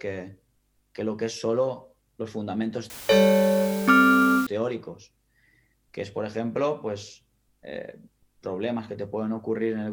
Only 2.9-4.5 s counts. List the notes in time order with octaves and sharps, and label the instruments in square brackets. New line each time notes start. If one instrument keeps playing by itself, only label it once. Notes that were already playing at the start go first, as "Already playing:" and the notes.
[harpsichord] G3 A4 [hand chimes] C#5
[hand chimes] C4 D6 F6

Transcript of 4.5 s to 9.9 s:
teóricos. Que es, por ejemplo, pues eh, problemas que te pueden ocurrir en el